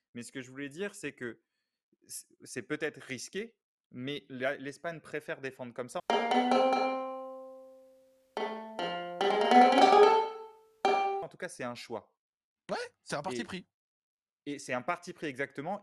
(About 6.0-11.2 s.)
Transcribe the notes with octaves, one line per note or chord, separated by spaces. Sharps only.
A#3
B3
C4
C4
A3
F3
G3
G#3
A#3
B3
C4
C#4
F#4
G4
G#4
A4
G4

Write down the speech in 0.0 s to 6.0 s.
Mais ce que je voulais dire, c'est que c'est peut-être risqué, mais l'Espagne préfère défendre comme ça.